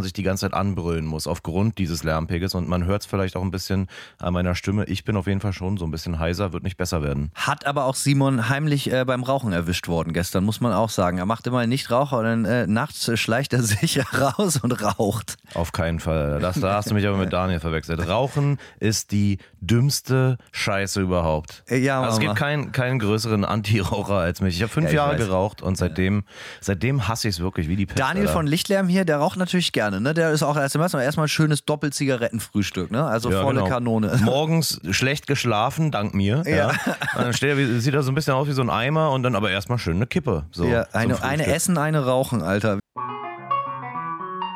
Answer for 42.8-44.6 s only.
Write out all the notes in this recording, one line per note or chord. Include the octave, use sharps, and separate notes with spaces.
B2
G#4
F4
C2
C#5
C3
B3
E3
F#3
A#5